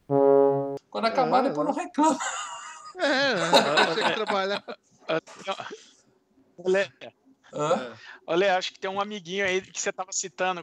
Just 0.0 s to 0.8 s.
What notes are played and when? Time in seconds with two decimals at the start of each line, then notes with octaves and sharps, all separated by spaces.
0.10 C#3